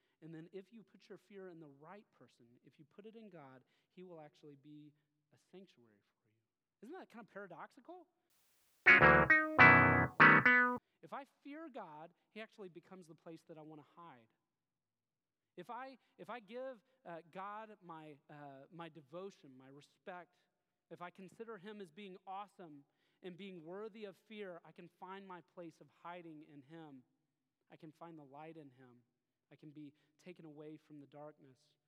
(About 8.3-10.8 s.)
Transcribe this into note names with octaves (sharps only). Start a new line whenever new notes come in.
G#3 C#4 F4 F#4
D2 E3 F#3 A#3
D#4
F#2 B2 D#3 E3 B3 E4
D#3 G3 A3 B3 C#4
B3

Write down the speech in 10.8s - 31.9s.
If I fear God, He actually becomes the place that I want to hide. If I, if I give uh, God my, uh, my devotion, my respect, if I consider Him as being awesome and being worthy of fear, I can find my place of hiding in Him. I can find the light in Him. I can be taken away from the darkness.